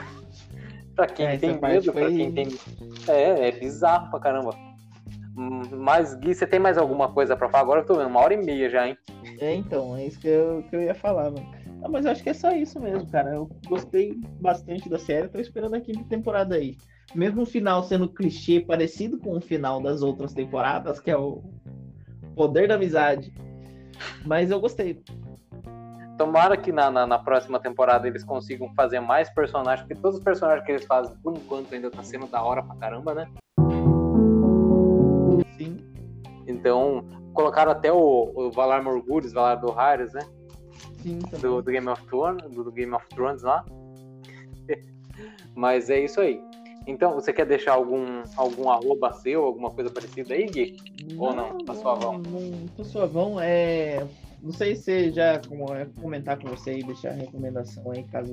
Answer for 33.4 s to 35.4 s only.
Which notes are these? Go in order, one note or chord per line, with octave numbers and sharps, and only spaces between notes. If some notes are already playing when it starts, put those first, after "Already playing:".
E2
E2
A3
F#3
F#3
C#3
F3